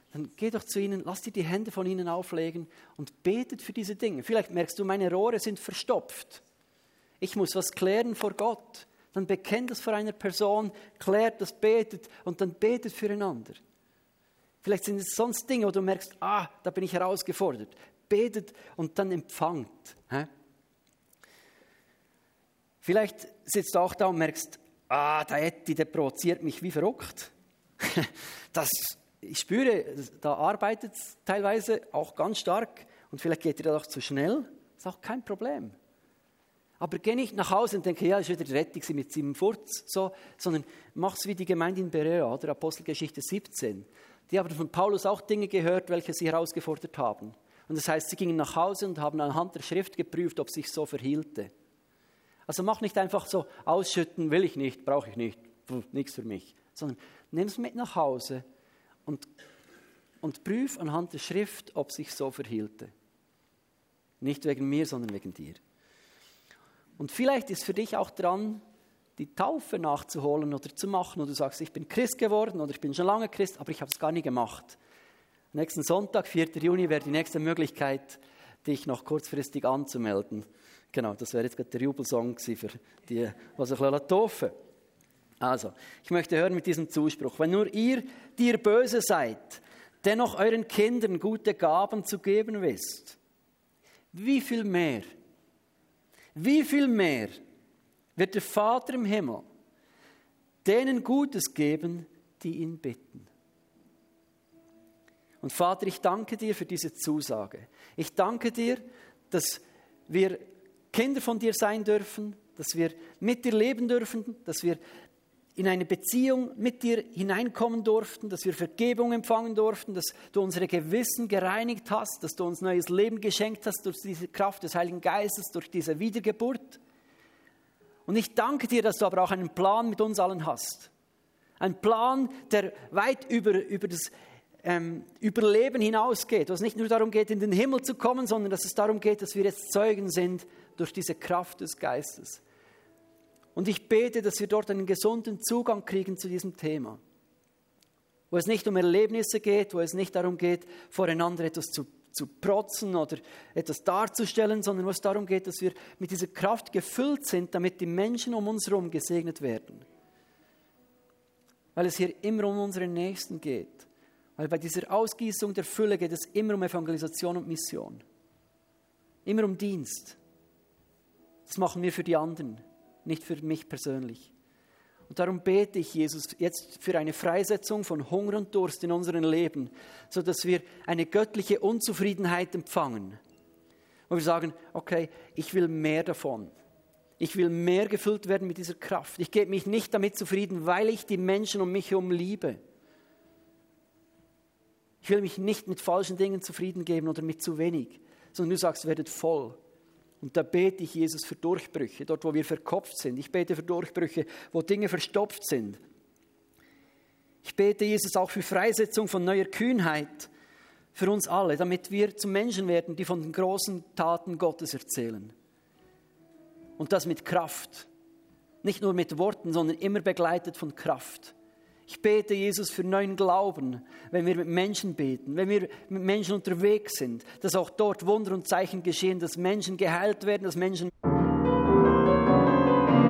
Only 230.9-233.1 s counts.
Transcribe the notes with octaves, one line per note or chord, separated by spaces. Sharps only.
D#2 C#3 F3 A4
A#4
B4
D2 C3 E3 G3 A#3 B4
C5
C#5
C#3 F#3 B3 D4 C#5
C5
B4
C#3 F3 A#3 D4 A#4